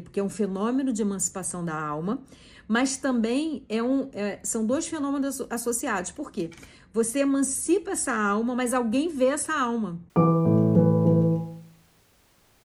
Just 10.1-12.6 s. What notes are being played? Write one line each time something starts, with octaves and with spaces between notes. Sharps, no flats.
E3 D6
A2
E3
E3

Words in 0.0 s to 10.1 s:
Porque é um fenômeno de emancipação da alma, mas também é um, é, são dois fenômenos associados. Por quê? Você emancipa essa alma, mas alguém vê essa alma.